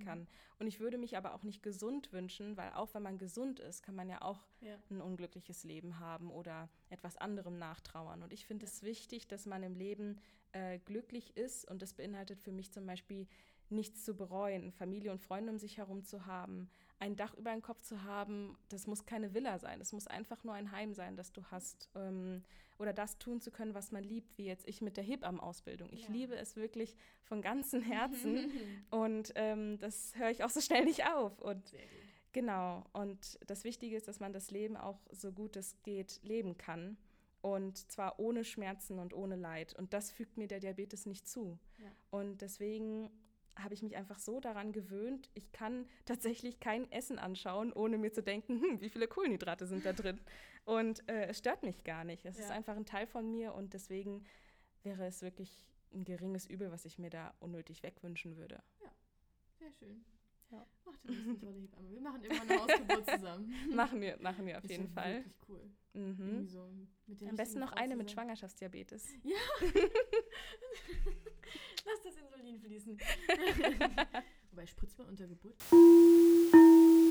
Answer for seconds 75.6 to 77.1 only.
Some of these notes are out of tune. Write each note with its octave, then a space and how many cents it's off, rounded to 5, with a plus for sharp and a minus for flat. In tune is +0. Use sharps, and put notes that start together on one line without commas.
E4 +45
E4 -5